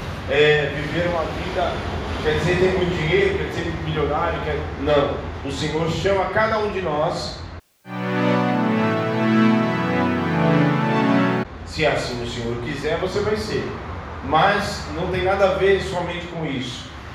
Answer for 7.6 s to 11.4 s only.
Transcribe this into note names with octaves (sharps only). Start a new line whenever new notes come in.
B2 F#3 B3 D4 G5
F#5
A2 E3 A3
E5
B2 A3 E4
F#5
F#2 E3 B3 E5
C#3 E3 A3 D4 G5
B2 F#3 A3 C#4 A5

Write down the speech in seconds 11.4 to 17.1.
se assim o Senhor quiser, você vai ser. Mas não tem nada a ver somente com isso.